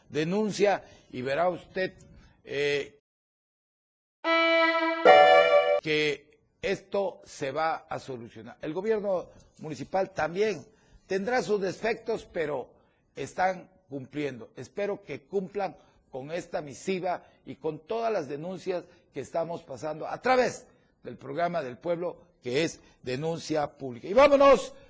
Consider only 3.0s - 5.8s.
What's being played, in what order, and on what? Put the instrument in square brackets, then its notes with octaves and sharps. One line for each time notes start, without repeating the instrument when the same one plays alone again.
[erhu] E4
[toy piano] B4 E5 F#5 [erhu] D5